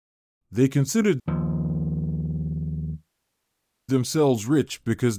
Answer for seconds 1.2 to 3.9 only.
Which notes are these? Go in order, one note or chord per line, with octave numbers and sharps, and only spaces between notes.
D#2 F3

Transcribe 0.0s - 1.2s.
They considered